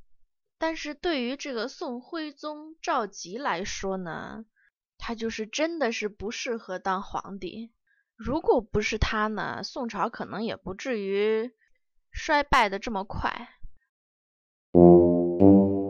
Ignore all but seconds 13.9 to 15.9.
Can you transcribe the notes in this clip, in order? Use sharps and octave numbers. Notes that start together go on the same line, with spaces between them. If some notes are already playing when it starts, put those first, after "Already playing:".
F2
G2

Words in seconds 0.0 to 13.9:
但是对于这个宋徽宗赵佶来说呢？他就是真的是不适合当皇帝。如果不是他呢，宋朝可能也不至于衰败的这么快。